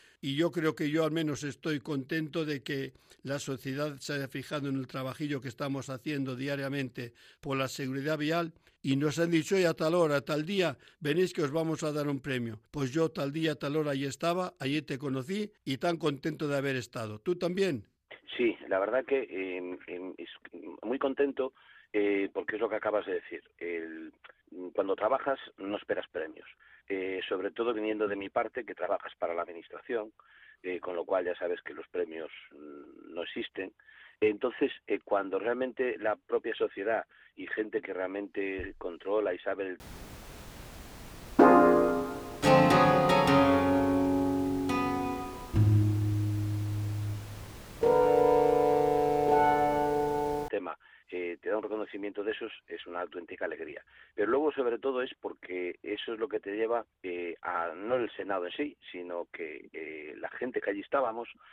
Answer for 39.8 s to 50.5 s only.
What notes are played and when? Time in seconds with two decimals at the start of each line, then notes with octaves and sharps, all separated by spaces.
41.39 C4 D4 F4 G#4 A#4
42.43 D3 F3 G#3 A3 C4
42.70 F3 F#3 B3 F#4 G#4
43.09 F#3 A4 G#5 A#5
43.27 F#2 C#3 F5 C6
44.69 B3
45.54 G#2 F4
47.83 D3 A#4 B4
49.28 A4 F#5